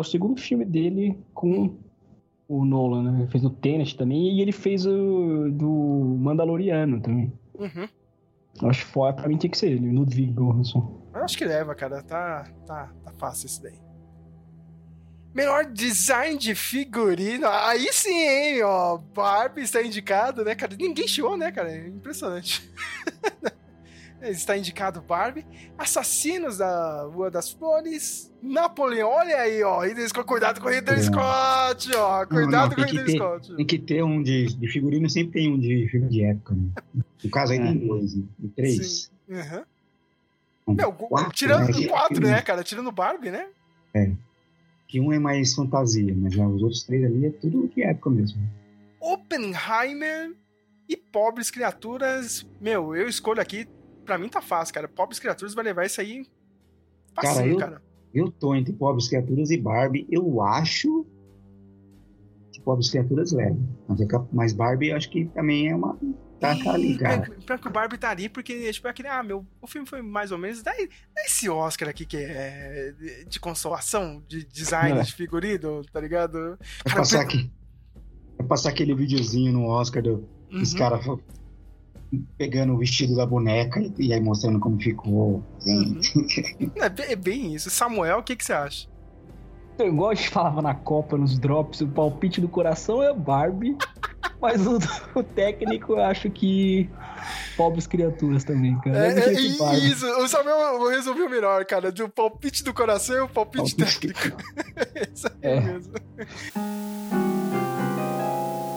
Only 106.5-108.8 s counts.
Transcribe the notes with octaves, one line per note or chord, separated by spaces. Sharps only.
G#3 A5
E3 G3 G#3 B3 E4 F#4
C3 F4 G4 F6 G6
C#3 G3 C4 B4
D#5 G5
E5 G#5